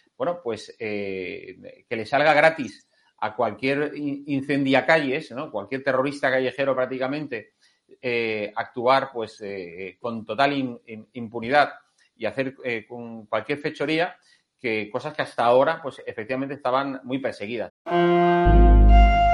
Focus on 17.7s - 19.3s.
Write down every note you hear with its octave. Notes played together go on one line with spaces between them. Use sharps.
F3
G#1
F5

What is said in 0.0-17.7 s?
bueno, pues que le salga gratis a cualquier incendiacalles, ¿no? Cualquier terrorista callejero prácticamente, actuar pues con total impunidad y hacer con cualquier fechoría, que cosas que hasta ahora, pues efectivamente estaban muy perseguidas.